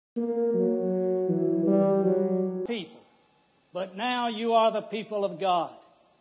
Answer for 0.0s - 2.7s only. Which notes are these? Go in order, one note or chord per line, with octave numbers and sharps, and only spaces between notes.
A#3
F#3
E3
G3
F#3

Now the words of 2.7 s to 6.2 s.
people, but now you are the people of God.